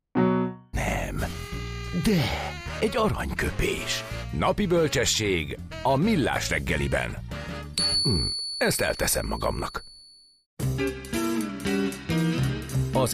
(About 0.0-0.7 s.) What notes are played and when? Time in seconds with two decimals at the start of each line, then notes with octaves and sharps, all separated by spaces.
0.15 B2 F#3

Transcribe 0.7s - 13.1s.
nem. De, egy aranyköpés. Napi bölcsesség a millás reggeliben. Hm, ezt elteszem magamnak. Az